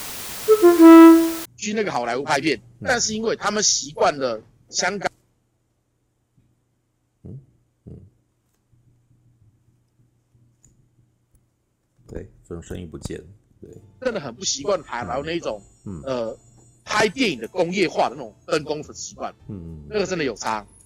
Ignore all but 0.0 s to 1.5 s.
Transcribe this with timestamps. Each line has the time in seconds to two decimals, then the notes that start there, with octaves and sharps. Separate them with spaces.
0.48 A4
0.62 F4
0.77 E4